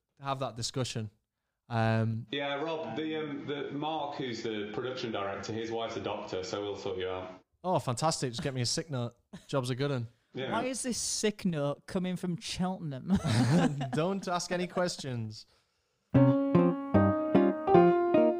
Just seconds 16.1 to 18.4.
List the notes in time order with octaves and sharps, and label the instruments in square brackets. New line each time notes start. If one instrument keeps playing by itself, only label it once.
[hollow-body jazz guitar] C3 [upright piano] C#4
[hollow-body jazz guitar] F3 C4
[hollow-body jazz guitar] G2 [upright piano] D#4
[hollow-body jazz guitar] G3 C#4 F4
[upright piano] G4
[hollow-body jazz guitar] F3 [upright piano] F4
[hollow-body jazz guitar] A#3 D#4